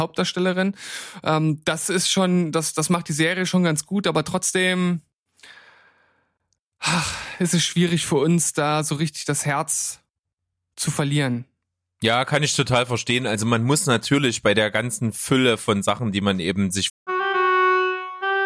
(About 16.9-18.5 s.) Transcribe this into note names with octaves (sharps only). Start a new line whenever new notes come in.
F#4
G4
F#4
G4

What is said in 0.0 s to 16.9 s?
Hauptdarstellerin. Ähm, das ist schon, das, das macht die Serie schon ganz gut, aber trotzdem ach, ist es schwierig für uns, da so richtig das Herz zu verlieren. Ja, kann ich total verstehen. Also man muss natürlich bei der ganzen Fülle von Sachen, die man eben sich